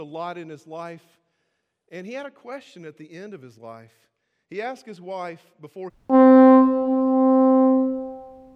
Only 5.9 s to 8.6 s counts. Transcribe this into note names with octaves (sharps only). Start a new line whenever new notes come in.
C4
C4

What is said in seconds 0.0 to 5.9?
a lot in his life. And he had a question at the end of his life. He asked his wife before